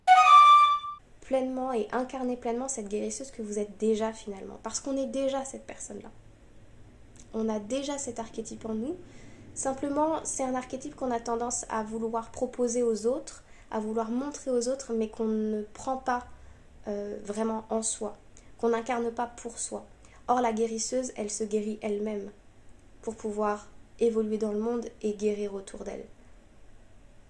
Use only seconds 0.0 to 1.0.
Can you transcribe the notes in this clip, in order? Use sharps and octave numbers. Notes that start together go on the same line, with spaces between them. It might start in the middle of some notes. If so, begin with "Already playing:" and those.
F#5
D#6
D6